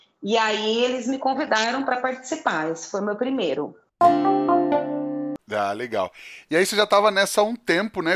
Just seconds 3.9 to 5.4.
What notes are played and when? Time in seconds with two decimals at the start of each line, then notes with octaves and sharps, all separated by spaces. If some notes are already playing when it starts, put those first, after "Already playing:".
4.01 D3 A3 C4 F4
4.25 G4
4.48 F4
4.72 D4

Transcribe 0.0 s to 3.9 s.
E aí eles me convidaram para participar. Esse foi o meu primeiro.